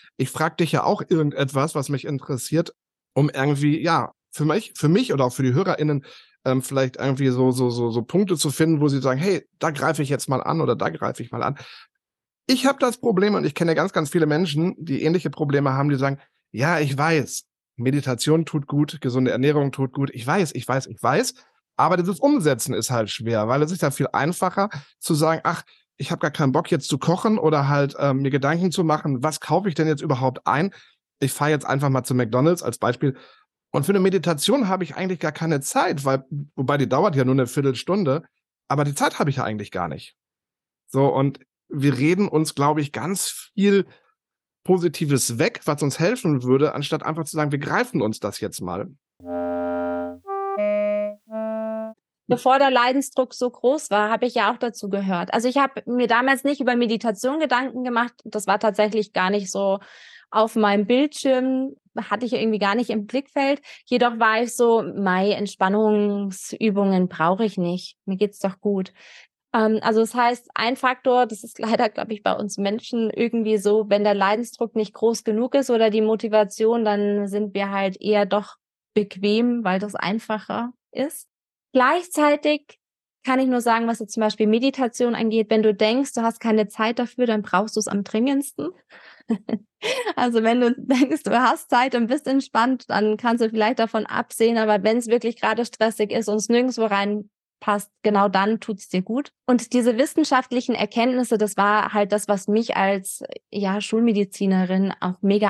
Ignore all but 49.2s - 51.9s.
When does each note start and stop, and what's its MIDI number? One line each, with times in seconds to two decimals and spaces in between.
49.21 50.12 41
50.26 50.56 67
50.57 51.08 56
51.29 51.89 57